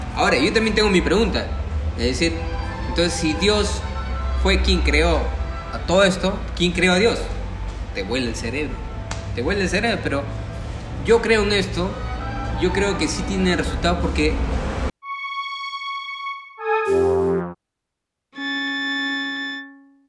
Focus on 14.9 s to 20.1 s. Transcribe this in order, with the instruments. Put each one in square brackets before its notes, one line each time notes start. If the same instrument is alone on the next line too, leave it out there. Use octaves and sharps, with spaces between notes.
[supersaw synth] C#6
A4 G#5 D#6
[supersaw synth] F2 [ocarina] G4
[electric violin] C#4 A6